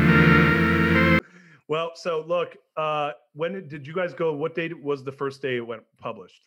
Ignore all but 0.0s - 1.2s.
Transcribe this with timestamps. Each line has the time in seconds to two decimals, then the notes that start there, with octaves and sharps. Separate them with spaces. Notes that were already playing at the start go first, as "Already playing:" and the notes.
Already playing: E2 D3 F3 A3
0.09 A#4
0.52 F2 E3 A3
0.95 C5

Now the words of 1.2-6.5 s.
Well, so look, uh, when did, did you guys go? What date was the first day it went published?